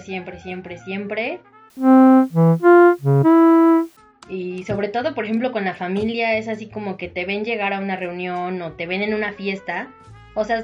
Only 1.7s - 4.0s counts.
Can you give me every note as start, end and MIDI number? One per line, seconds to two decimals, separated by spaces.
1.79 2.21 60
2.33 2.53 52
2.62 2.90 65
3.01 3.24 49
3.24 3.80 64